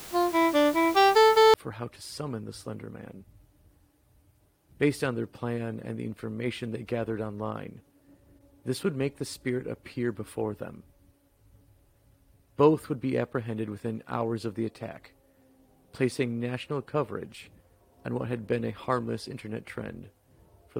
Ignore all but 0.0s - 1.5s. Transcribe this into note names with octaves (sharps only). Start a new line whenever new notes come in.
F4
E4
D4
E4
G4
A4
A4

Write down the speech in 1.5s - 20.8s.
for how to summon the Slender Man. Based on their plan and the information they gathered online, this would make the spirit appear before them. Both would be apprehended within hours of the attack, placing national coverage on what had been a harmless internet trend for